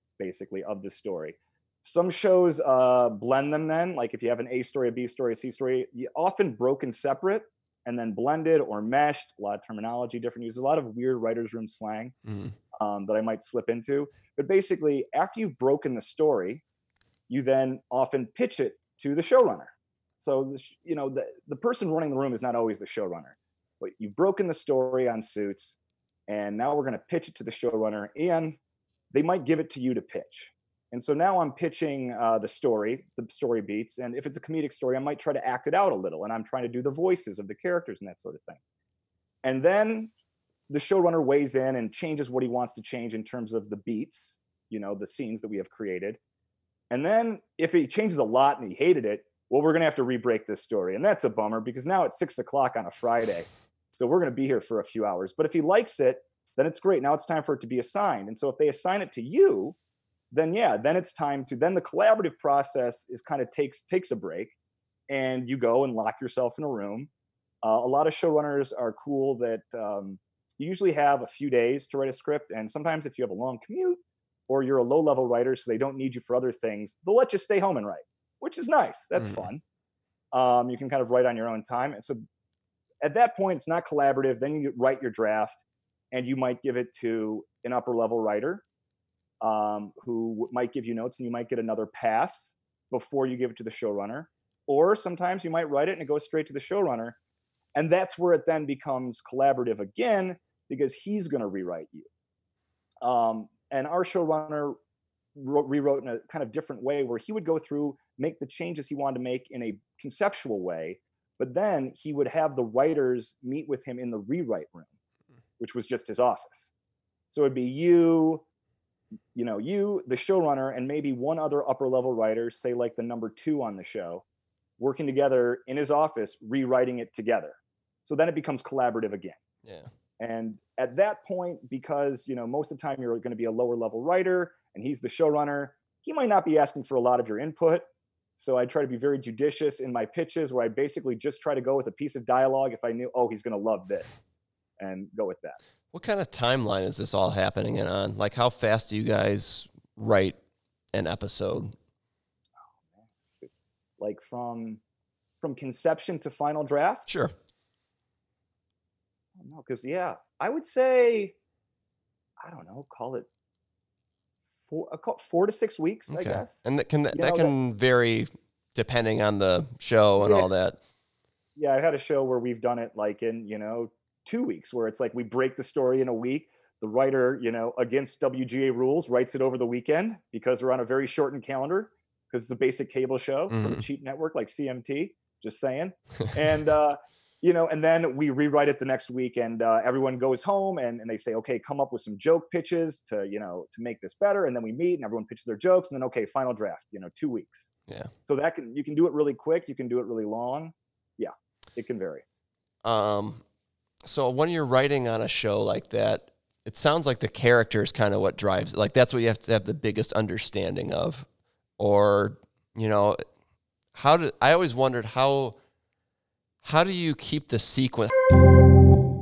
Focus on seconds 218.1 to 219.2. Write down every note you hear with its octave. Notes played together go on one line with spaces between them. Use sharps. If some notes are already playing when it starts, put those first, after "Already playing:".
Already playing: C5
F2 C3 G3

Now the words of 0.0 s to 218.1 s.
basically of the story. Some shows uh, blend them then, like if you have an A story, a B story, a C story, you often broken separate and then blended or meshed. A lot of terminology, different uses, a lot of weird writers' room slang Mhm. Um, that I might slip into. But basically, after you've broken the story, you then often pitch it to the showrunner. So the, you know the the person running the room is not always the showrunner, but you've broken the story on Suits, and now we're going to pitch it to the showrunner, and they might give it to you to pitch. And so now I'm pitching uh, the story, the story beats, and if it's a comedic story, I might try to act it out a little, and I'm trying to do the voices of the characters and that sort of thing. And then the showrunner weighs in and changes what he wants to change in terms of the beats, you know, the scenes that we have created. And then if he changes a lot and he hated it, well, we're gonna have to re-break this story. And that's a bummer because now it's six o'clock on a Friday. So we're gonna be here for a few hours. But if he likes it, then it's great. Now it's time for it to be assigned. And so if they assign it to you, then yeah, then it's time to then the collaborative process is kind of takes takes a break and you go and lock yourself in a room. Uh, a lot of showrunners are cool that um, you usually have a few days to write a script and sometimes if you have a long commute or you're a low level writer so they don't need you for other things they'll let you stay home and write which is nice that's Mhm. fun um, you can kind of write on your own time and so at that point it's not collaborative then you write your draft and you might give it to an upper level writer um, who might give you notes and you might get another pass before you give it to the showrunner or sometimes you might write it and it goes straight to the showrunner and that's where it then becomes collaborative again because he's going to rewrite you. Um, and our showrunner wrote, rewrote in a kind of different way where he would go through make the changes he wanted to make in a conceptual way but then he would have the writers meet with him in the rewrite room which was just his office. So it'd be you you know you the showrunner and maybe one other upper level writer say like the number two on the show working together in his office rewriting it together. So then it becomes collaborative again. Yeah. And at that point, because you know most of the time you're going to be a lower level writer, and he's the showrunner, he might not be asking for a lot of your input. So I try to be very judicious in my pitches, where I basically just try to go with a piece of dialogue if I knew, oh, he's going to love this, and go with that. What kind of timeline is this all happening in on? Like how fast do you guys write an episode? Oh, like from from conception to final draft. Sure. No, because yeah, I would say, I don't know, call it four, uh, call four to six weeks, I guess. And that can that, You know, that- can vary depending on the show and Yeah. all that. yeah i've had a show where we've done it like in you know two weeks where it's like we break the story in a week the writer you know against wga rules writes it over the weekend because we're on a very shortened calendar because it's a basic cable show from a cheap network like cmt just saying and uh you know and then we rewrite it the next week and uh, everyone goes home and, and they say okay come up with some joke pitches to you know to make this better and then we meet and everyone pitches their jokes and then okay final draft you know two weeks Yeah. so that can you can do it really quick you can do it really long yeah it can vary Um, so when you're writing on a show like that, it sounds like the character is kind of what drives. Like that's what you have to have the biggest understanding of, or you know, how did I always wondered how how do you keep the sequence?